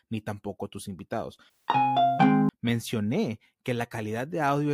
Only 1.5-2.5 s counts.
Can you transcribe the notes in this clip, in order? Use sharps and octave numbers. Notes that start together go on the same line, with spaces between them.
A#5
C3 G#5
F5
D#3 G#3 C4 G5